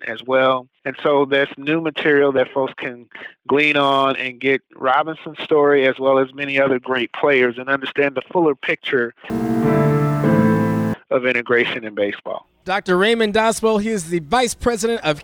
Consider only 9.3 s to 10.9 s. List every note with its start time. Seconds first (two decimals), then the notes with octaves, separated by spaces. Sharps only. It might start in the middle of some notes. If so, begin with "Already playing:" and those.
Already playing: C2 A#2 A3
9.62 D3 A3 E4
10.24 A2 E3 A3 C4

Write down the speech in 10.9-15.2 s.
of integration in baseball. Dr. Raymond Doswell, he is the Vice President of